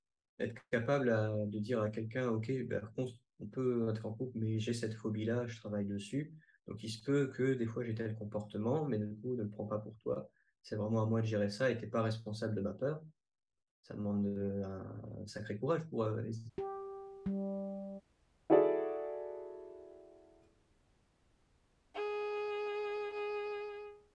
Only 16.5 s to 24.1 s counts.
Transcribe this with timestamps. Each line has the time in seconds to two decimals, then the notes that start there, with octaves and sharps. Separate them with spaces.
16.58 G4
17.26 G3
18.50 E4 F#4 G#4 A4 D5
21.95 G#4
23.14 G#4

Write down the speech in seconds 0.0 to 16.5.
être capable de dire à quelqu'un, OK, ben, par contre, on peut être en couple, mais j'ai cette phobie-là, je travaille dessus. Donc, il se peut que des fois j'ai tel comportement, mais du coup, ne le prends pas pour toi. C'est vraiment à moi de gérer ça et t'es pas responsable de ma peur. Ça demande euh, un, sacré courage pour euh,